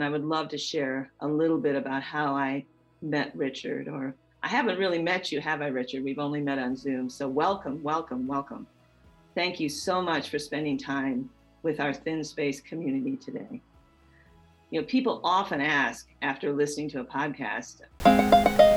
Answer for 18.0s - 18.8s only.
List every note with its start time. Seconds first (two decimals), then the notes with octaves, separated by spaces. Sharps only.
18.05 G#3 C4 F5
18.19 F#5
18.32 F5
18.46 F#5
18.59 D#5 F5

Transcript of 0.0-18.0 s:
I would love to share a little bit about how I met Richard, or I haven't really met you, have I, Richard? We've only met on Zoom. So welcome, welcome, welcome. Thank you so much for spending time with our Thin Space community today you know, people often ask after listening to a podcast,